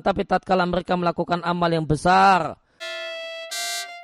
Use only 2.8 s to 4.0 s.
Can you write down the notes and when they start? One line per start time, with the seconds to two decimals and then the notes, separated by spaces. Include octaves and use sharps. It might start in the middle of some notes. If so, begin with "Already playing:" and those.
Already playing: F4 E5
3.51 G4 F5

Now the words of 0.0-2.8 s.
tapi tatkala mereka melakukan amal yang besar